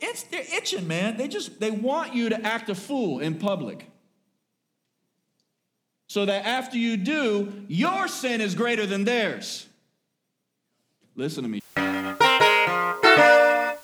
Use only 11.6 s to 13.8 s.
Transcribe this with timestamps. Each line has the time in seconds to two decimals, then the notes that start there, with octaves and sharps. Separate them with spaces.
11.77 F#2
12.20 C4 A#4
12.40 G#3 A#4
12.67 F3
13.03 E4 F#4 A4
13.17 A#3 D4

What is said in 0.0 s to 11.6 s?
it's, they're itching, man. They just, they want you to act a fool in public. So that after you do, your sin is greater than theirs. Listen to me,